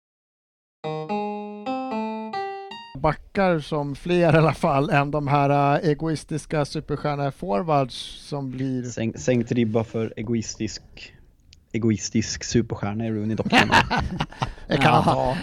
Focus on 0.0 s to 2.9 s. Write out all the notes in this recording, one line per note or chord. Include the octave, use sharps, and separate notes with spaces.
D#3
G#3
C4
A3
G4
A#5